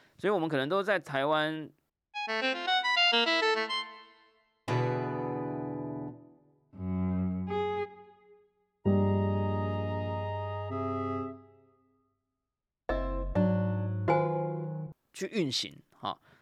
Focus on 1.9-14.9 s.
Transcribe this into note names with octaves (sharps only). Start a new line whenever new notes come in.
G#5
A3
C4
F4
F#5
B5
F5
A#3
E4
A4
A3
C6
E2 B2 D3 B3 E4 G#4
F#2
G#4
A#1 G2 G3 G#4 D#5 A#5
C3 G#4 E5
F#1 C4 E4 D#5
G#2 F#3 D4
D#3 F4 F#4 B4 C5 G#5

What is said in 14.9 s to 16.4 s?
去运行哈。